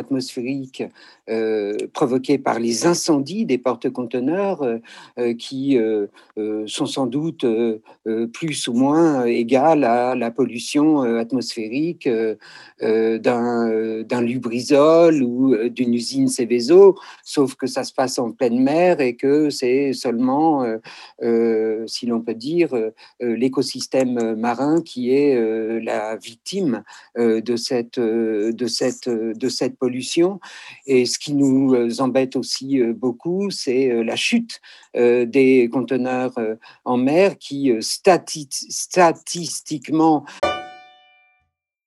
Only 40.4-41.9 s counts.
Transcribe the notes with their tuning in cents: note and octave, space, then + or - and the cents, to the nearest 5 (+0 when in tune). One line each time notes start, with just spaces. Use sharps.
D5 +10 F#5 +0